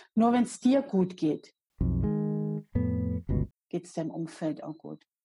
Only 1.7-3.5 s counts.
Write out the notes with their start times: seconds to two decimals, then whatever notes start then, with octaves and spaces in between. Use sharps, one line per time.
1.81 B1 F2
2.03 D#3 G#3
2.75 F2 A2 B3
3.29 G1 C#2 B2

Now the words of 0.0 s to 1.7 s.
nur wenn es dir gut geht,